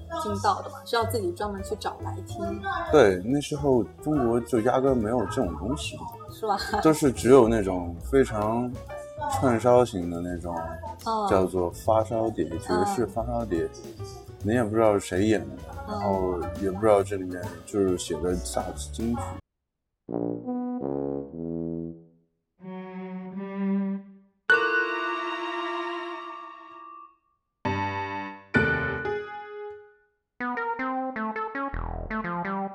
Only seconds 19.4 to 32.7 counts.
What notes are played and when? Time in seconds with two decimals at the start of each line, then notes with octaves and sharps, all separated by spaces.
20.09 A#1
20.45 B3
20.81 C#2
21.32 E2
22.62 F#3
23.33 G3
24.50 E4 F4 A4 A#4 A#5 C#6 D6 F#6
27.65 G2
28.54 F1 D#2 A4 F#6 A6 D7
29.05 G#4
30.40 B3
30.57 A#4
30.79 C4
31.16 A3
31.36 A4
31.55 C#4
31.73 E1
32.10 A3
32.24 F3
32.45 G3